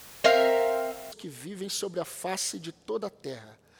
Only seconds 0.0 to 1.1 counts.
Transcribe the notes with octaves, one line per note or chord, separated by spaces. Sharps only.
C4 A#4 E5 F5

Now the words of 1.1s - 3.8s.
que vivem sobre a face de toda a terra.